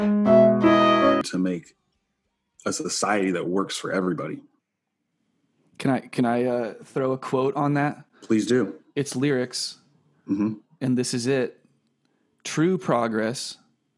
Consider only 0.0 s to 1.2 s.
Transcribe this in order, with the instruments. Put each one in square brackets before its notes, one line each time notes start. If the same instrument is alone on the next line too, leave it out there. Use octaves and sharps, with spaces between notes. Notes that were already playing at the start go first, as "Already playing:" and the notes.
Already playing: [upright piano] G#3
[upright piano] B2 [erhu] E5
[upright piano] E4 [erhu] D#5
[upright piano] C#4